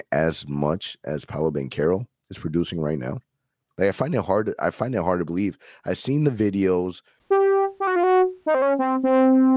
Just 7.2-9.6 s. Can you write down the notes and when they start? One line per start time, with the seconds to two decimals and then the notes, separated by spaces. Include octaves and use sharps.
7.30 G4
7.80 G4
7.87 F#4
7.96 F4
8.03 F#4
8.46 D#4
8.54 C4
8.62 C#4
8.79 C4
9.03 C4